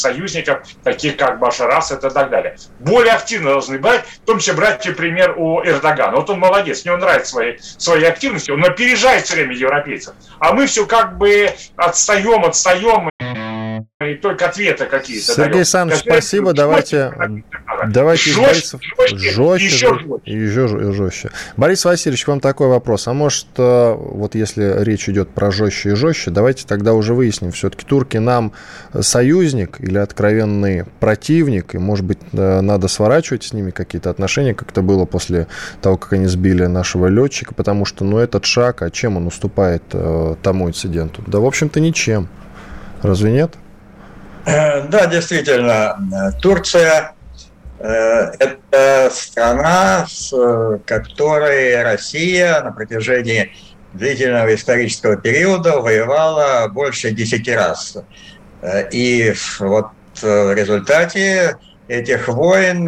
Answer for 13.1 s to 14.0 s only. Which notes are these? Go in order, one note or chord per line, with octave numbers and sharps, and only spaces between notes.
B2
A2